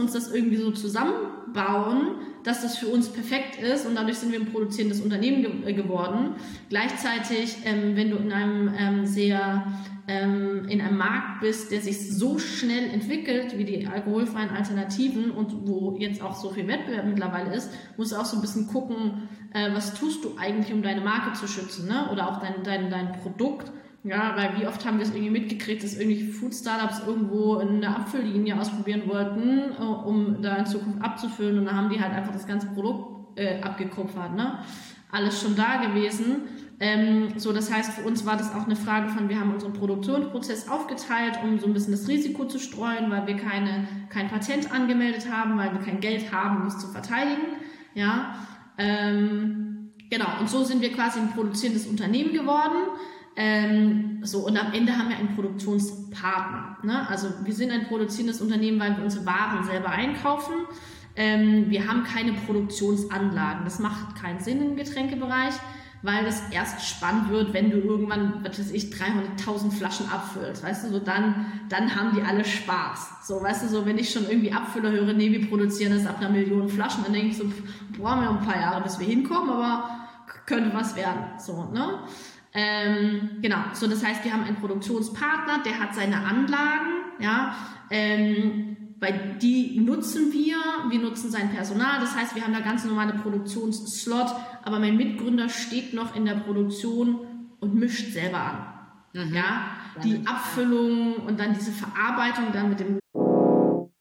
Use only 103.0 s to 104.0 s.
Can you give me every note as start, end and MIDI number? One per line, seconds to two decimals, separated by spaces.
103.16 103.78 49
103.16 103.78 53
103.16 103.78 55
103.16 103.78 59
103.16 103.78 61
103.16 103.78 63